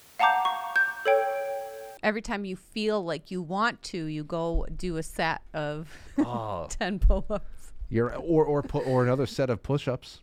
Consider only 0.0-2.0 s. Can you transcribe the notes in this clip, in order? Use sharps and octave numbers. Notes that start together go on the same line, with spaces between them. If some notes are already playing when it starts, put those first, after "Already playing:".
F5 F#5 A5 A#5 D6 G6
C#6
G6
A4 C#5 G5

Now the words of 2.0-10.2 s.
Every time you feel like you want to, you go do a set of Oh. 10 pull ups. You're or or pu- or another set of push-ups.